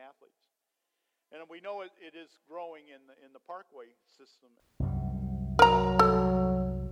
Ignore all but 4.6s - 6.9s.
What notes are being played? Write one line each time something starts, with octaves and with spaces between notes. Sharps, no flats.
C2 F#2 G3
F#3 A#4 A#5
A4